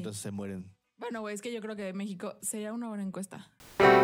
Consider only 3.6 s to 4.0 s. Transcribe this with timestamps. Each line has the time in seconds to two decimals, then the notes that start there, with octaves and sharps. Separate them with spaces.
3.80 B2 G3 A3 C4 F#4